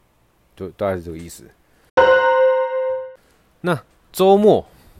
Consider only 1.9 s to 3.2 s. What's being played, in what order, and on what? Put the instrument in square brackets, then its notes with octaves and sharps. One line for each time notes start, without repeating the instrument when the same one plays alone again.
[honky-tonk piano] C5 A#5 F#6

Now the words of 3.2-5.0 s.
那周末，